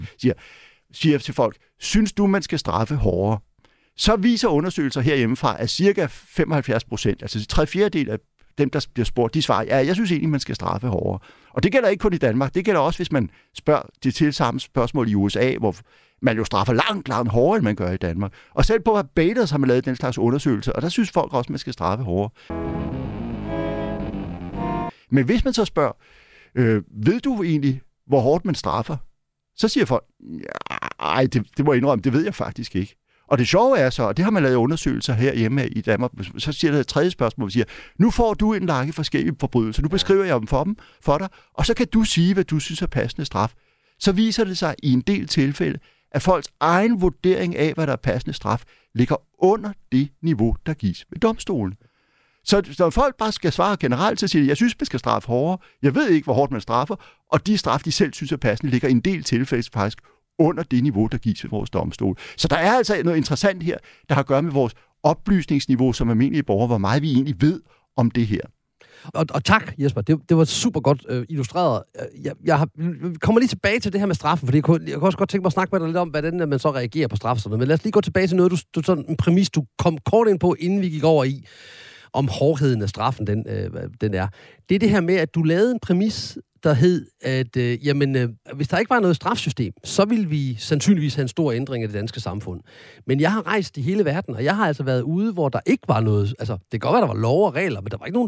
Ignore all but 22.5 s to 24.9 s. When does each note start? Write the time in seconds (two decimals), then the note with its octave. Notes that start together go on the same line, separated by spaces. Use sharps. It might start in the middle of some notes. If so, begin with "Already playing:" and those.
Already playing: E2 E3 G#3
22.65 C#2 C#3
22.78 C#2 C#3
22.91 C2 C3
23.05 G#1 G#2
23.18 A#1 A#2
23.32 G#1 G#2
23.45 E3 G#3 C#4 E4
23.99 G1 G2
24.08 G#2
24.12 G1 G2
24.26 F2
24.40 F2
24.53 G1 G2 E3 A#3 F4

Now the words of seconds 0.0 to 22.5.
siger, siger til folk, synes du, man skal straffe hårdere? Så viser undersøgelser herhjemmefra, at cirka 75 procent, altså tre fjerdedel af dem, der bliver spurgt, de svarer, ja, jeg synes egentlig, man skal straffe hårdere. Og det gælder ikke kun i Danmark, det gælder også, hvis man spørger de tilsamme spørgsmål i USA, hvor man jo straffer langt, langt hårdere, end man gør i Danmark. Og selv på Barbados har man lavet den slags undersøgelser, og der synes folk også, man skal straffe hårdere.